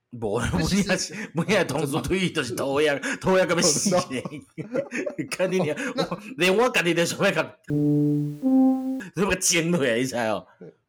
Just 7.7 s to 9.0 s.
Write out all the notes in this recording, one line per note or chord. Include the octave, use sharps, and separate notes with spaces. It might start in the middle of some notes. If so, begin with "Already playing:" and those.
Already playing: D3
C4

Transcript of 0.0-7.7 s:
不，不是，不是同事推都是同样，同样干嘛事情？看你脸，连我感觉都想要看